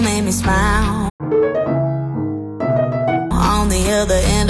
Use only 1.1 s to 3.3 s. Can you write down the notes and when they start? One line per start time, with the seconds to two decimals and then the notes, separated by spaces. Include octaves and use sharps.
1.20 D#2 D#3
1.31 A4
1.43 C#5
1.55 D#5
1.66 C#2 C#3 E3 E5
2.14 G#2 D#3
2.60 C#2 B2 E5
2.76 D#5
2.92 E5
3.08 E3 F#5